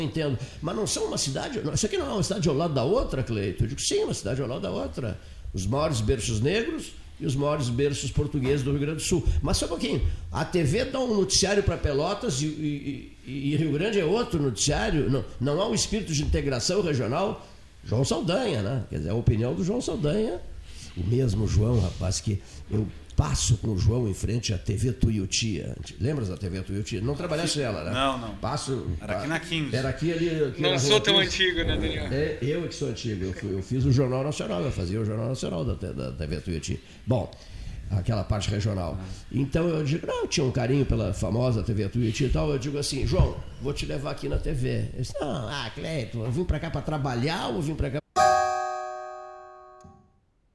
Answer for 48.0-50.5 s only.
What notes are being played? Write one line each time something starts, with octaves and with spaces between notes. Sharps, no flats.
F#4 D#5 G5 G#5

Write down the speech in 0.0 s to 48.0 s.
entendo, mas não são uma cidade, isso aqui não é uma cidade ao lado da outra, Cleito? Eu digo, sim, uma cidade ao lado da outra. Os maiores berços negros, e os maiores berços portugueses do Rio Grande do Sul. Mas só um pouquinho, a TV dá um noticiário para Pelotas e, e, e, Rio Grande é outro noticiário, não, não há um espírito de integração regional. João Saldanha, né? Quer dizer, a opinião do João Saldanha, o mesmo João, rapaz, que eu passo com o João em frente à TV Tuiuti. Lembras da TV Tuiuti? Não trabalhaste nela, né? Não, não. Passo, era aqui na 15. Era aqui ali. Aqui não sou tão antigo, né, Daniel? É, eu que sou antigo. Eu, fui, eu, fiz o Jornal Nacional, eu fazia o Jornal Nacional da, da TV Tuiuti. Bom, aquela parte regional. Então eu digo, não, eu tinha um carinho pela famosa TV Tuiuti e tal. Eu digo assim, João, vou te levar aqui na TV. Ele disse, não, ah, Cleiton, eu vim para cá para trabalhar ou vim para cá